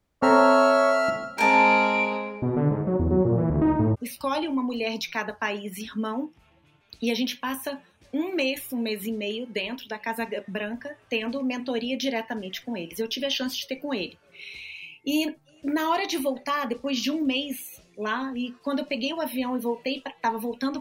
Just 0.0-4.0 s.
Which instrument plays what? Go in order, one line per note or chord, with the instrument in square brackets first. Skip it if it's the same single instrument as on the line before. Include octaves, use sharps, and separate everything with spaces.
[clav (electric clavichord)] C4 A4 A#5 [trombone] C#5 [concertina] E5 F6
[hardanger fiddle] G#3 C4 [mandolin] A#4 A5 [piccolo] D7
[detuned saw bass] B2
D3
G#2
F#3
E2
F#3
A#2
E3
D2
D#4
A2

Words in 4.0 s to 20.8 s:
escolhe uma mulher de cada país irmão e a gente passa um mês, um mês e meio dentro da Casa Branca, tendo mentoria diretamente com eles. Eu tive a chance de ter com ele. E na hora de voltar, depois de um mês lá, e quando eu peguei o avião e voltei, estava voltando